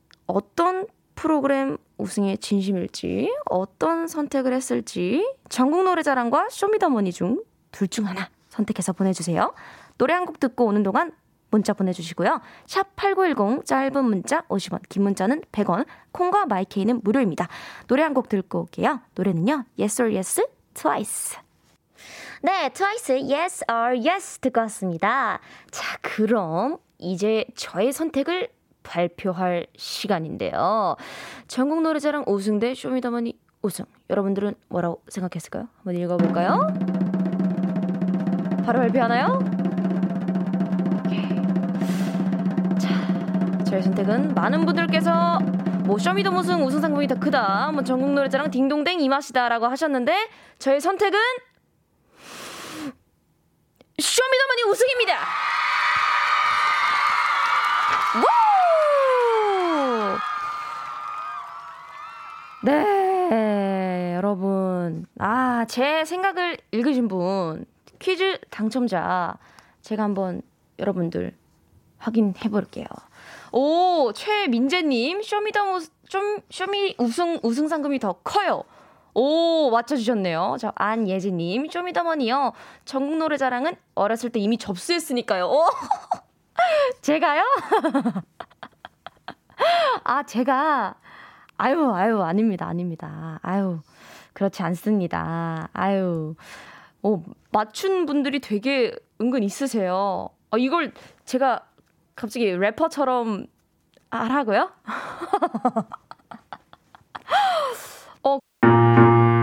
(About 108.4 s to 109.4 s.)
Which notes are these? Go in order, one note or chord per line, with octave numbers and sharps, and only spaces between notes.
A#2
A#2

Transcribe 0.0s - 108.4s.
어떤 프로그램 우승의 진심일지, 어떤 선택을 했을지, 전국 노래자랑과 쇼미더머니 중둘중 하나 선택해서 보내주세요. 노래 한곡 듣고 오는 동안 문자 보내주시고요. 샵8910 짧은 문자 50원, 긴 문자는 100원, 콩과 마이케이는 무료입니다. 노래 한곡 듣고 올게요. 노래는요. Yes or Yes, Twice. 네, 트와이스 Yes or Yes 듣고 왔습니다. 자, 그럼 이제 저의 선택을 발표할 시간인데요. 전국 노래자랑 우승 대 쇼미더머니 우승. 여러분들은 뭐라고 생각했을까요? 한번 읽어볼까요? 바로 발표하나요? 자, 저의 선택은 많은 분들께서 뭐 쇼미더 우승 우승 상금이 더 크다. 뭐 전국 노래자랑 딩동댕 이 맛이다라고 하셨는데 저의 선택은 쇼미더머니 우승입니다. 네, 여러분. 아, 제 생각을 읽으신 분, 퀴즈 당첨자, 제가 한번 여러분들 확인해 볼게요. 오, 최민재님, 쇼미더머, 좀, 쇼미 우승, 우승 상금이 더 커요. 오, 맞춰주셨네요. 저, 안예진님, 쇼미더머니요. 전국 노래 자랑은 어렸을 때 이미 접수했으니까요. 오! 제가요? 아, 제가, 아유, 아유, 아닙니다, 아닙니다. 아유, 그렇지 않습니다. 아유, 오, 맞춘 분들이 되게 은근 있으세요. 어, 이걸 제가 갑자기 래퍼처럼 하라고요? 어,